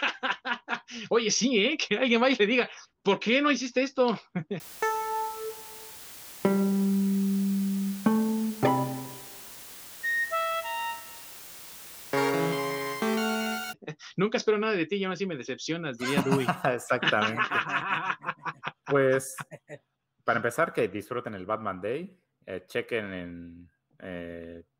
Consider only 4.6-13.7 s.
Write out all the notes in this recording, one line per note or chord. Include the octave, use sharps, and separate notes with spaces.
A4
G3
A3
C3 D5 B5
A#6
E5
A#5
C#3 A#4 C#5
E3
C6
A3 G4
F#5 F6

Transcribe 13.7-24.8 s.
Nunca espero nada de ti y aún así me decepcionas, diría Dewey. Exactamente. pues, para empezar, que disfruten el Batman Day, eh, chequen en, eh,